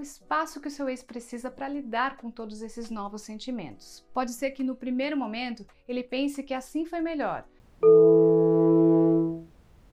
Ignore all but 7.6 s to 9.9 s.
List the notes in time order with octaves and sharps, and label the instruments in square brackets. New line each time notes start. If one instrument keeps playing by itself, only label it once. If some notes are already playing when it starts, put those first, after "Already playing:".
[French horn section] E3 E4 [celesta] A4